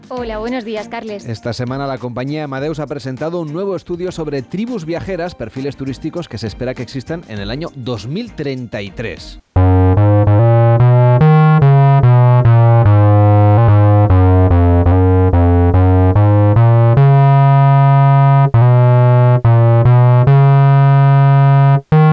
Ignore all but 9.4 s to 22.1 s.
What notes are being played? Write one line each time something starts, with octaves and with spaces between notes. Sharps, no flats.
F#2
G#2
G#2
A#2
B2
D#3
C#3
B2
A#2
G#2
A#2
G#2
F#2
F2
F2
F#2
F2
F#2
G#2
A#2
C#3
A#2
B2
A#2
B2
C#3
D#3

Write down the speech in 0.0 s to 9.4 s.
Hola, buenos días, Carles. Esta semana la compañía Amadeus ha presentado un nuevo estudio sobre tribus viajeras, perfiles turísticos que se espera que existan en el año 2033.